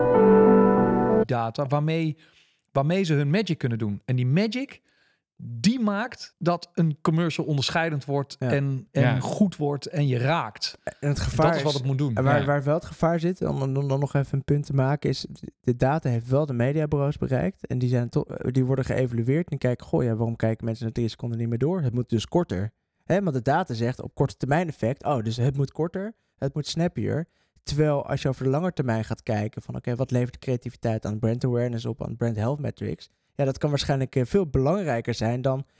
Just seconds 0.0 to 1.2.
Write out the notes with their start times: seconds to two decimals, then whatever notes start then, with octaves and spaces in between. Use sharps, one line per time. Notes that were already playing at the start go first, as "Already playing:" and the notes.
Already playing: B2 D4 B4
0.14 G3 A4
0.46 B3
0.77 B2
1.09 A3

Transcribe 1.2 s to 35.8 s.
data waarmee, waarmee ze hun magic kunnen doen. En die magic die maakt dat een commercial onderscheidend wordt Ja. en, en Ja. goed wordt en je raakt. En het gevaar dat is wat het moet doen. En waar, Ja. waar wel het gevaar zit, om, om dan nog even een punt te maken, is de data heeft wel de mediabureaus bereikt. En die, zijn toch, die worden geëvalueerd. En kijken, goh, ja, waarom kijken mensen na drie seconden niet meer door? Het moet dus korter. Hè, want de data zegt op korte termijn effect, oh, dus het moet korter, het moet snappier. Terwijl als je over de lange termijn gaat kijken van, oké, wat levert creativiteit aan brand awareness op, aan brand health metrics? Ja, dat kan waarschijnlijk eh, veel belangrijker zijn dan